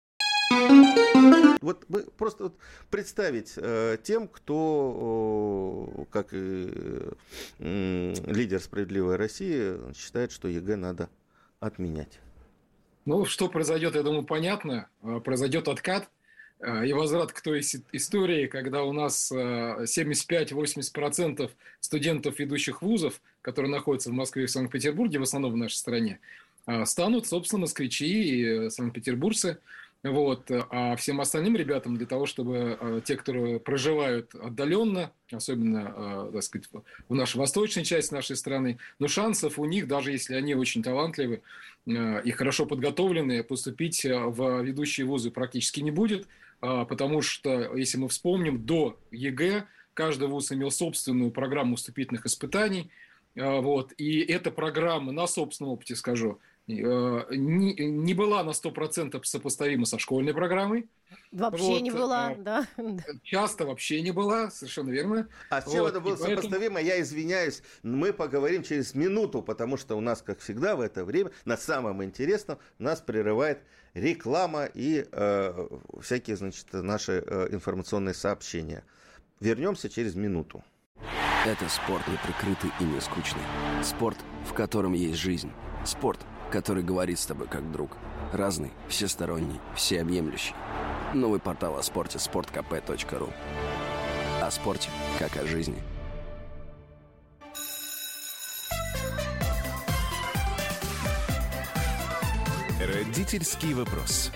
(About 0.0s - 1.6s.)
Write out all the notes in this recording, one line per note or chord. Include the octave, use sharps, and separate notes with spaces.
G#5
G#5
B3
C#4
G5
A#4
C4
E4
D4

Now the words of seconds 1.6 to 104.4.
Вот мы просто вот представить э, тем, кто, э, как и э, лидер «Справедливой России», считает, что ЕГЭ надо отменять. Ну, что произойдет, я думаю, понятно. Э, произойдет откат э, и возврат к той истории, когда у нас 75-80% э, студентов ведущих вузов, которые находятся в Москве и в Санкт-Петербурге, в основном в нашей стране, станут, собственно, москвичи и санкт-петербуржцы– вот. А всем остальным ребятам для того, чтобы э, те, кто проживают отдаленно, особенно, э, так сказать, в нашей восточной части нашей страны, но шансов у них, даже если они очень талантливы э, и хорошо подготовлены, поступить в ведущие вузы практически не будет, потому что, если мы вспомним, до ЕГЭ каждый вуз имел собственную программу вступительных испытаний, вот, и эта программа, на собственном опыте скажу, не, не была на 100% сопоставима со школьной программой. Вообще вот. не была, а, да. Часто вообще не была, совершенно верно. А с чем вот. это было поэтому... сопоставимо, я извиняюсь, мы поговорим через минуту, потому что у нас, как всегда, в это время, на самом интересном, нас прерывает реклама и э, всякие, значит, наши э, информационные сообщения. Вернемся через минуту. Это спорт не прикрытый и не скучный. Спорт, в котором есть жизнь. Спорт– который говорит с тобой как друг. Разный, всесторонний, всеобъемлющий. Новый портал о спорте– sportkp.ru О спорте, как о жизни. Родительский вопрос.